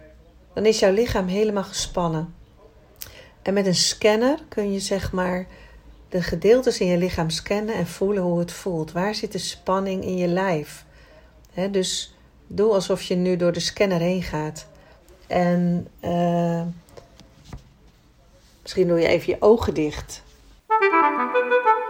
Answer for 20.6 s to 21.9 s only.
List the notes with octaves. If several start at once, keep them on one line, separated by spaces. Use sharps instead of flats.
A4
G4
E4
D4
B3
B4
B4
A4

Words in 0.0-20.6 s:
dan is jouw lichaam helemaal gespannen. En met een scanner kun je zeg maar de gedeeltes in je lichaam scannen en voelen hoe het voelt. Waar zit de spanning in je lijf? dus doe alsof je nu door de scanner heen gaat. En uh, misschien doe je even je ogen dicht.